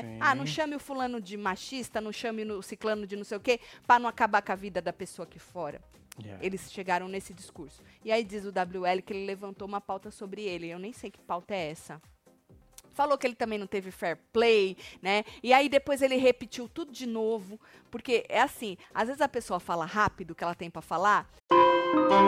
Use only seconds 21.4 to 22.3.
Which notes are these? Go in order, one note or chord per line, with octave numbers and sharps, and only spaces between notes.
F4 C5 B5 C6
D#4 D#6
G3 B5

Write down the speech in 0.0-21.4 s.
Sim. Ah, não chame o fulano de machista, não chame o ciclano de não sei o quê, para não acabar com a vida da pessoa aqui fora. Yeah. Eles chegaram nesse discurso. E aí diz o WL que ele levantou uma pauta sobre ele. Eu nem sei que pauta é essa. Falou que ele também não teve fair play, né? E aí depois ele repetiu tudo de novo, porque é assim, às vezes a pessoa fala rápido o que ela tem pra falar,